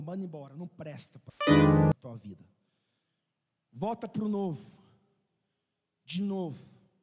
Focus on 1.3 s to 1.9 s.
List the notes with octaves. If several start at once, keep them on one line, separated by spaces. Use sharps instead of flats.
D5
F2 D#3 G#3 D4 B4 D#5